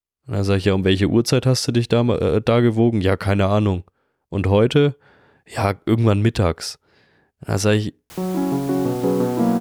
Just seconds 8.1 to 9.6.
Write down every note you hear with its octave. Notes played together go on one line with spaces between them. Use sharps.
F#3
C#4 E4
C#3
F#3 C#4 F#4
B2
F#3 C#4 G#4 B4
B2
F#3 A#3 E4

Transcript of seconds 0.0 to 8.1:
Und dann sage ich, ja, um welche Uhrzeit hast du dich da, äh, da gewogen? Ja, keine Ahnung. Und heute, ja, irgendwann mittags. Da sage ich,